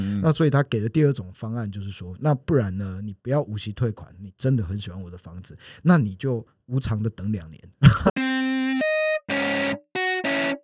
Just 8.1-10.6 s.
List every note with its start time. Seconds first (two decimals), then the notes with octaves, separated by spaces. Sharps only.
8.17 C4
8.81 D#5
9.29 G#2 C#4
9.96 F#4
10.25 C#4 E4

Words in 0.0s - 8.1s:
那所以他给的第二种方案就是说，那不然呢？你不要无息退款，你真的很喜欢我的房子，那你就无偿的等两年。